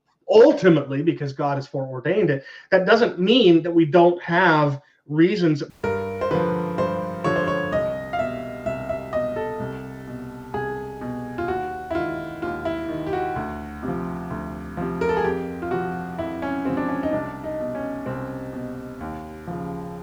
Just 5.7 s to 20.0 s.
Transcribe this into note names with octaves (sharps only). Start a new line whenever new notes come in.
G2 A#4
C5
D3 F3 B4
G2 C5
D3 F3 C#5
C5
C#5
C2 D#5
F5
B2 E5
C2 E5
E5
B2 D#5
A4
C2
B2
C2 G#4
B2
F4
D#2 F#4
E4
D#3 F4
D#2 F4
E4
D#3
G4
F#4
D2
C3
F3
D2
C3 F3
A#4
A4
G#4
F2 G4
F4
C3 F3 F#4
F2 E4
C#4
C3 F3 C4
D4
C#4
D#4
C2 D4
D#4
B2
C#4
C2 C4
B2
D#2
C#3 F3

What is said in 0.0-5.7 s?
ultimately because God has foreordained it, that doesn't mean that we don't have reasons that